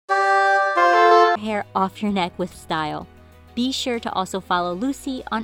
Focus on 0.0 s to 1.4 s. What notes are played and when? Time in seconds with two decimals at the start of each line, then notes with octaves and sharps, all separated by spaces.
0.09 G4 D5
0.76 F4 C5
0.94 A4
1.11 A4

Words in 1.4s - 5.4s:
hair off your neck with style. Be sure to also follow Lucy on